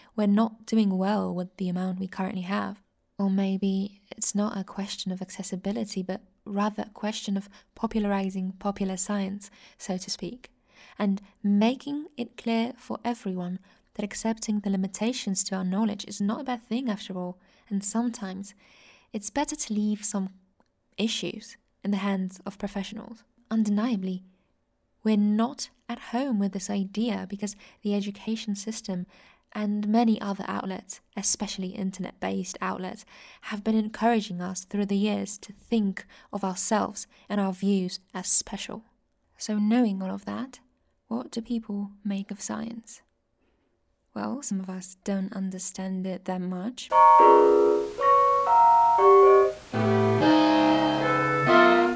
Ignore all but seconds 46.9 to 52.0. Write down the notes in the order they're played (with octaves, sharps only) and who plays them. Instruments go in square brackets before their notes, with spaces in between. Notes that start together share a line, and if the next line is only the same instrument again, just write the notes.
[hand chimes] C5 D#5 A#5 C#6
C#4 F4 G#4 A#4 B4 D5
B4 C#5 C#6 A#6
F5 F#5 A#5 E6
G4 D5 F#5 C#6
C5 D#5
[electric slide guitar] A2 [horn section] A3 B3 G4
[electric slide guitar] C#3 D5 E5 [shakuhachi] D#4 [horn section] C5 G#5
[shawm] A4 [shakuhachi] B4
[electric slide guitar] B3 A#4 [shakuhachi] F4 [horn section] D#5 E5 C6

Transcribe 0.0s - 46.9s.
we're not doing well with the amount we currently have. Or maybe it's not a question of accessibility, but rather a question of popularizing popular science, so to speak, and making it clear for everyone that accepting the limitations to our knowledge is not a bad thing after all, and sometimes it's better to leave some issues in the hands of professionals. Undeniably, we're not at home with this idea because the education system and many other outlets, especially internet based outlets, have been encouraging us through the years to think of ourselves and our views as special. So, knowing all of that, what do people make of science? Well, some of us don't understand it that much,